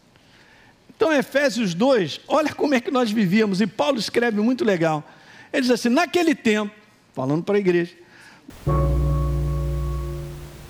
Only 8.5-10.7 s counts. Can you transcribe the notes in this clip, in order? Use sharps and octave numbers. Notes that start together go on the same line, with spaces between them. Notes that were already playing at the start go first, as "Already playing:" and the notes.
B1 D3 F4 C#5 C#6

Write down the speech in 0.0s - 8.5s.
Então, Efésios 2, olha como é que nós vivíamos, e Paulo escreve muito legal. Ele diz assim: naquele tempo, falando para a igreja,